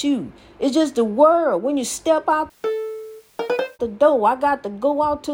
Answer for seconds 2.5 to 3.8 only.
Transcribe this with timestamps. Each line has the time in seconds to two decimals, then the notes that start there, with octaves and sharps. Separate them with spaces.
2.64 A4
3.39 A#4
3.50 B4
3.59 C5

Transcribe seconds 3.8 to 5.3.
the door, I got to go out to